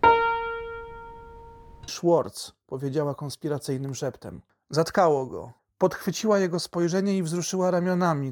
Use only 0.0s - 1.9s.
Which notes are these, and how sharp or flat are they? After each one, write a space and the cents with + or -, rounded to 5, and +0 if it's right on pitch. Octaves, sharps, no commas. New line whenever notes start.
A#4 -20